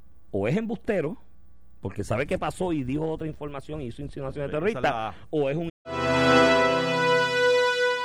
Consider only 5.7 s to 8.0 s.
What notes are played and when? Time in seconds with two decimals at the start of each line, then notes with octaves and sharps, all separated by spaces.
5.85 E2 C3 B4 E5
6.66 B4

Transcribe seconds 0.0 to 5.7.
O es embustero, porque sabe qué pasó y dijo otra información y hizo insinuaciones terroristas, o es un